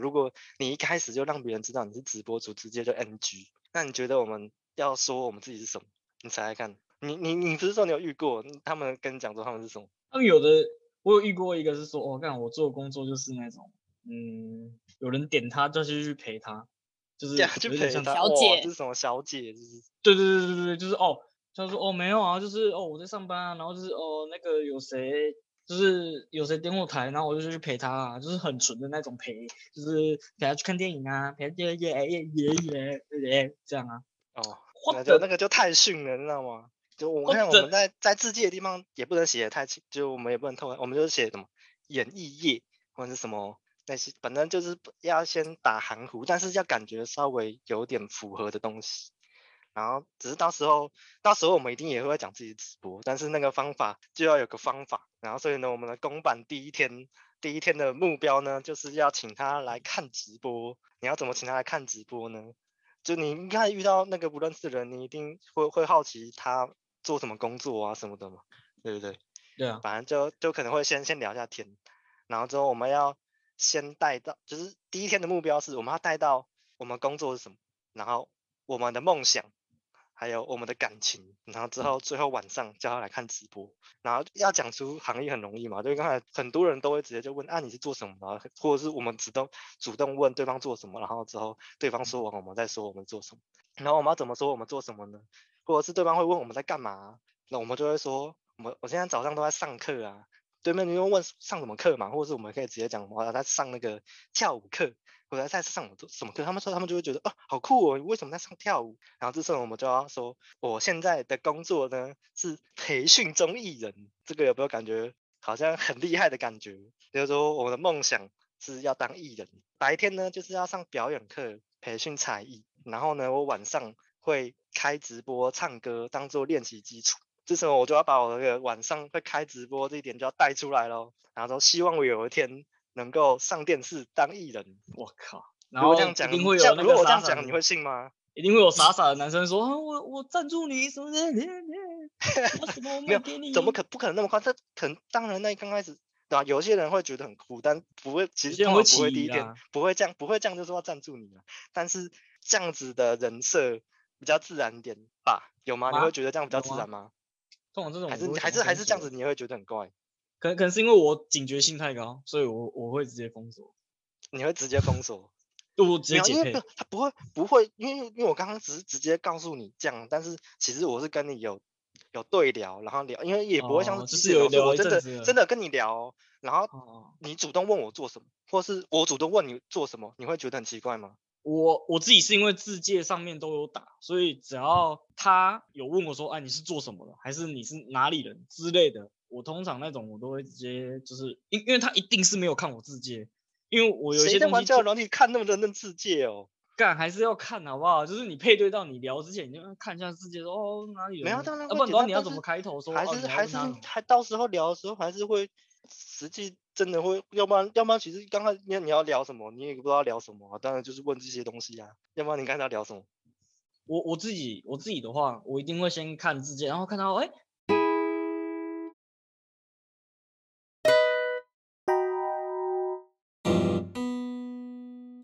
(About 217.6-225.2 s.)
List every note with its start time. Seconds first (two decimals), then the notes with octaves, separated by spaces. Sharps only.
217.69 E4 G#4 G#5
220.85 B4 D#5
221.88 F#4 D#5 G5 A#5 B5
223.45 B1 E2 G2 C3 F3 G#3
223.95 B3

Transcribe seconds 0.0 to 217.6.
如果你一开始就让别人知道你是直播主，直接就 NG。那你觉得我们要说我们自己是什么？你猜猜看。你你你不是说你有遇过他们跟你讲说他们是什么？他们有的我有遇过一个是说，哦，干我做的工作就是那种，嗯，有人点他就是去陪他，就是 去陪他。小姐，这是什么小姐？就是对对对对对对，就是哦，他说哦没有啊，就是哦我在上班啊，然后就是哦那个有谁。就是有谁点我台，然后我就去陪他啊，就是很纯的那种陪，就是陪他去看电影啊，陪他耶耶耶耶耶这样啊。哦，那就那个就太逊了，你知道吗？就我看我们在在自介的地方也不能写的太清，就我们也不能透，我们就写什么演艺业或者是什么那些，反正就是要先打含糊，但是要感觉稍微有点符合的东西。然后只是到时候，到时候我们一定也会讲自己直播，但是那个方法就要有个方法。然后所以呢，我们的公版第一天，第一天的目标呢，就是要请他来看直播。你要怎么请他来看直播呢？就你应该遇到那个不认识的人，你一定会会好奇他做什么工作啊什么的嘛，对不对？对啊。反正就就可能会先先聊一下天，然后之后我们要先带到，就是第一天的目标是我们要带到我们工作是什么，然后我们的梦想。还有我们的感情，然后之后最后晚上叫他来看直播，然后要讲出行业很容易嘛，就刚才很多人都会直接就问啊，你是做什么的，或者是我们主动主动问对方做什么，然后之后对方说完我们再说我们做什么，然后我们要怎么说我们做什么呢？或者是对方会问我们在干嘛，那我们就会说我们我现在早上都在上课啊。对面就问上什么课嘛，或者是我们可以直接讲，我在上那个跳舞课，或者在上什么什么课，他们说他们就会觉得哦，好酷哦，你为什么在上跳舞？然后这时候我们就要说，我现在的工作呢是培训中艺人，这个有没有感觉好像很厉害的感觉？比如说我的梦想是要当艺人，白天呢就是要上表演课培训才艺，然后呢我晚上会开直播唱歌当做练习基础。这时候我就要把我那个晚上会开直播这一点就要带出来喽，然后说希望我有一天能够上电视当艺人。我靠！然后这样讲，一定会有那个傻傻的，你会信吗？一定会有傻傻的男生说啊，我我赞助你什么的，没有，怎么可不可能那么快？这可能当然那刚开始对吧？有些人会觉得很酷，但不会，其实他们不会第一点不会这样，不会这样就说要赞助你了。但是这样子的人设比较自然点吧？有吗？你会觉得这样比较自然吗？这种还是还是还是这样子，你会觉得很怪。可能可能是因为我警觉性太高，所以我我会直接封锁。你会直接封锁？不直接解配？他不会不会，因为因为我刚刚只是直接告诉你这样，但是其实我是跟你有有对聊，然后聊，因为也不会像是机器人，我真的真的跟你聊，然后你主动问我做什么，或是我主动问你做什么，你会觉得很奇怪吗？我我自己是因为自介上面都有打，所以只要他有问我说，哎，你是做什么的，还是你是哪里人之类的，我通常那种我都会直接就是，因因为他一定是没有看我自介，因为我有一些东西。谁在玩交友软体看那么认真自介哦？干还是要看好不好？就是你配对到你聊之前，你就看一下自介说，哦哪里人？没有，当然。啊不然你要怎么开头说？还是还是还到时候聊的时候还是会实际。真的会，要不然，要不然，其实刚刚你你要聊什么，你也不知道聊什么啊。当然就是问这些东西啊。要不然你刚才要聊什么？我我自己我自己的话，我一定会先看字节，然后看到哎，